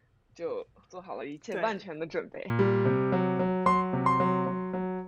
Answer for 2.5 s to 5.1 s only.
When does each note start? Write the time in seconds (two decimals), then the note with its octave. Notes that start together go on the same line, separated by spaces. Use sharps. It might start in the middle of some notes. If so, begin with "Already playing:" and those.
Already playing: A#2
2.59 G3
2.85 C3
3.12 F#3
3.39 F#3
3.66 F#3 C6
3.93 C3
4.06 C6
4.20 F#3
4.46 F#3
4.73 F#3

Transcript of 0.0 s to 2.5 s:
就做好了一切万全的准备。